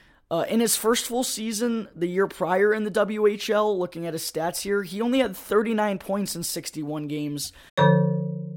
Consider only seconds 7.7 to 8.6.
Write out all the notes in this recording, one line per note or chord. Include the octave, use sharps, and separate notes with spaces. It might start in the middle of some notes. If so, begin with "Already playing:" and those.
D3 F3 C#5